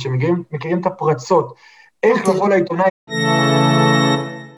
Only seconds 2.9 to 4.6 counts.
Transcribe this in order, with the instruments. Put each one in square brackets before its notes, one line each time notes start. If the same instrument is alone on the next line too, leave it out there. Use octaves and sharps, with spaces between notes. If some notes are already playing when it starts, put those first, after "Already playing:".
[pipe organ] C#3 E3 A3 A4 A#6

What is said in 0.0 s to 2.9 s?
שמכירים מכירים את הפרצות, איך אוקיי. לבוא לעיתונאי